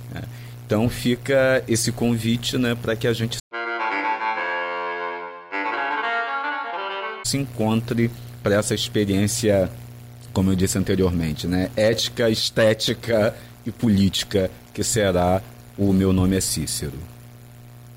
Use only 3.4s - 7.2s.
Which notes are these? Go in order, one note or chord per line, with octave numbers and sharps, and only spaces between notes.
A#2
A#2
A2
G2
A2
A2
F2
G2
A2
A#2
C#3
D3
A3
A#3
C#4
D4
C#4
A#3
F3
G3
G3
A3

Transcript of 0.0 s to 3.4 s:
Né. Então, fica esse convite né, para que a gente